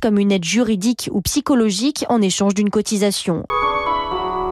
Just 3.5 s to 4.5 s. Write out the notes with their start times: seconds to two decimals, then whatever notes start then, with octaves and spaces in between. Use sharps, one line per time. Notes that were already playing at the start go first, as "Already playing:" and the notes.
Already playing: G#4 B4 C#6
3.62 D4
3.86 E4 B5
4.11 F#3